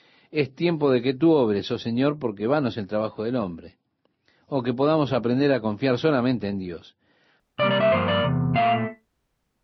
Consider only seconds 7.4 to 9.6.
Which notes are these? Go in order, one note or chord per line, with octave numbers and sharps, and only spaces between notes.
C3 G3 A#3 D5
D5
E5
G2 F3 A#3 C5
D5
E2 C3
A#2 A3 F5